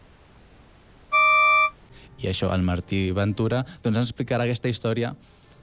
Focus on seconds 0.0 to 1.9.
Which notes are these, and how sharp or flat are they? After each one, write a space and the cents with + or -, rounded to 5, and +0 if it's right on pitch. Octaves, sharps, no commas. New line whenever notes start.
D#5 +5 D6 +0